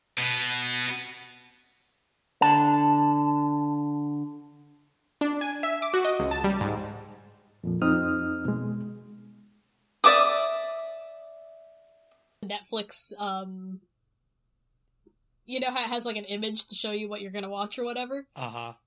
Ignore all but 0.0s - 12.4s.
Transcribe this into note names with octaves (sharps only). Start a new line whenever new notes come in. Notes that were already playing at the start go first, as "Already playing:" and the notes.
B2 B3
D3 A5
D4
G#5
E5
D6
F#4
D#5
C#2
A5
G3
G#2
F2 A#2 F3
F2 C4 D#4 D#6 F6
B2 G#3
D5 E5 D6 D#6